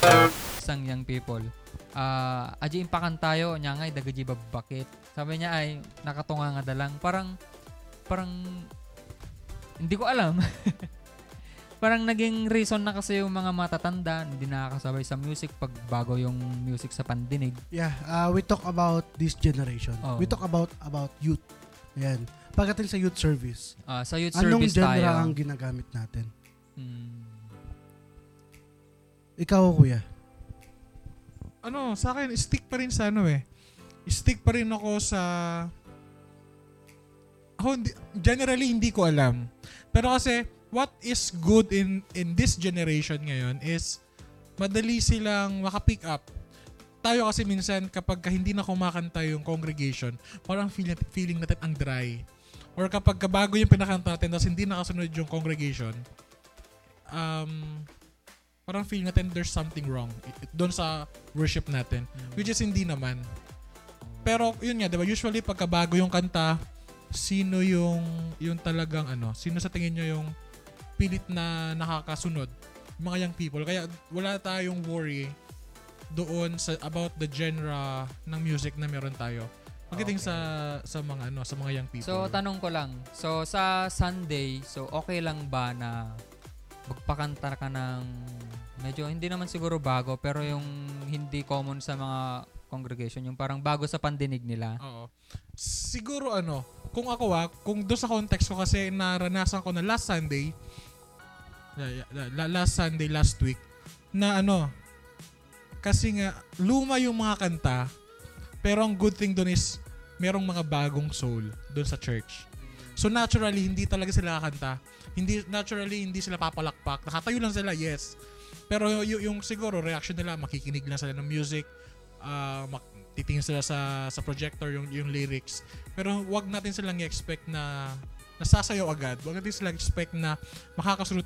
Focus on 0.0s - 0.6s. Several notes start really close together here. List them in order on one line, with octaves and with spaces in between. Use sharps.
F3 A#2 E3